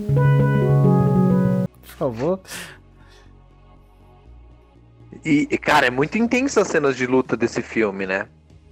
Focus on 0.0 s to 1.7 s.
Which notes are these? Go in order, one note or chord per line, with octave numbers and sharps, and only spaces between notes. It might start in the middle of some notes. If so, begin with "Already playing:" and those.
Already playing: G#3
C#3
B4
C#3
G#3 B4
G#3
F#4
C#3
F#3 G#4
B2
G#4
F#3
F#3 B4
B2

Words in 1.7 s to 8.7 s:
Por favor. E, cara, é muito intensa as cenas de luta desse filme, né?